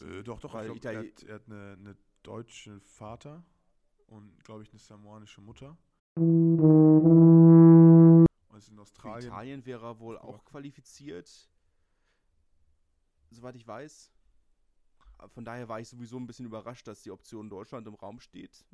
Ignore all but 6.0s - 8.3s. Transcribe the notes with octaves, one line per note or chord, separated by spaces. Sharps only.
E3
D#3
E3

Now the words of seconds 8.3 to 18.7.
Und ist in Australien. Für Italien wäre er wohl auch qualifiziert soweit ich weiß. Von daher war ich sowieso ein bisschen überrascht, dass die Option Deutschland im Raum steht.